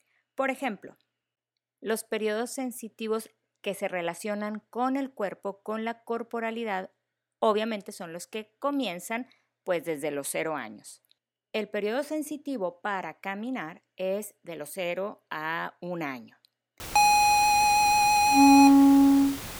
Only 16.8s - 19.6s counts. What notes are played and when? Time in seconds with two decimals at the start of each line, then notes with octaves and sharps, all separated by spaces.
16.96 G#5
18.31 C#4